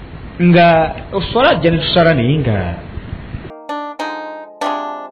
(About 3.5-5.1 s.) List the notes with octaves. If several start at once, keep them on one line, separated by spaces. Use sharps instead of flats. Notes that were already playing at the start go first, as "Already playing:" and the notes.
Already playing: D#3 A#3
D4
D3 F3 G#3 D#4
C3 F3 G#3 D4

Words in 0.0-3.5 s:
nga oswala ajja netusala naye nga